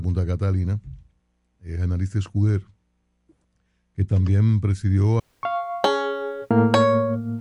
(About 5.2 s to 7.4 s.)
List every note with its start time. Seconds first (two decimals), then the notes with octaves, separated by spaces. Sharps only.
5.43 F5 C#6
5.84 C#4 G#4
6.51 A2 A#3 F6
6.74 C#5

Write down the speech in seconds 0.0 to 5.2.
Punta Catalina, eh, Jaime Ariste Escuder, que también presidió